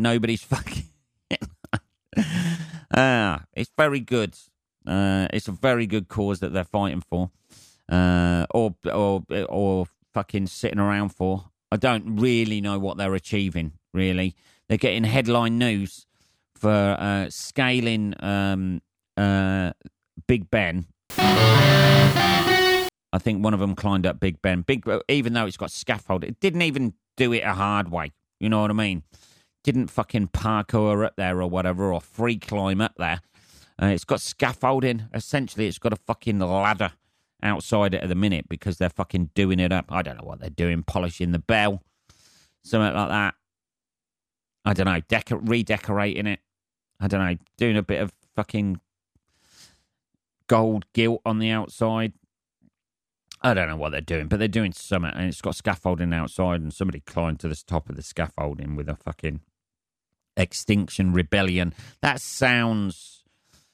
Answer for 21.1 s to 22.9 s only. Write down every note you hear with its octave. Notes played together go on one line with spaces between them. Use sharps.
G2 F#4
A4 C#5
C#3 G3
F4 G5
F#4